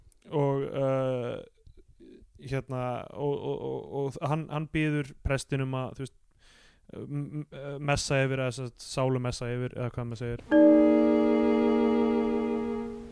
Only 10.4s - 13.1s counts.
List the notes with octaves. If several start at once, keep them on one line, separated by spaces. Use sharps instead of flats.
A#3 D#4 G#4 D5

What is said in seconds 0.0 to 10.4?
og uh, hérna og, og, og, og hann, hann býður prestinum að þú veist messa yfir eða sálu messa yfir eða hvað maður segir.